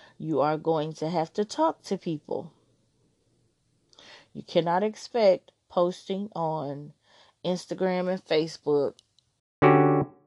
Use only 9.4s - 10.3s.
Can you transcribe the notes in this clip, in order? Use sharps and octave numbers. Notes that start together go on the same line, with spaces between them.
D3 C#4 F#4 G4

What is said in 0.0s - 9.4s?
You are going to have to talk to people. You cannot expect posting on Instagram and Facebook